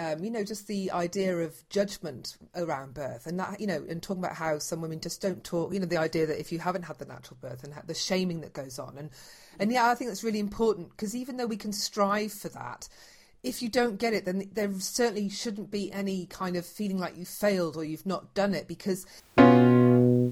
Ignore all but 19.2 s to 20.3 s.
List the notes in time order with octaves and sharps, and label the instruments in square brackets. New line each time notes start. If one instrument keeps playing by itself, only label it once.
[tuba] B2 [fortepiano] B3 C#4 F4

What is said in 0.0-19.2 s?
um, you know, just the idea of judgment around birth, and that, you know, and talking about how some women just don't talk, you know, the idea that if you haven't had the natural birth and the shaming that goes on, and and yeah, I think that's really important because even though we can strive for that, if you don't get it, then there certainly shouldn't be any kind of feeling like you failed or you've not done it because,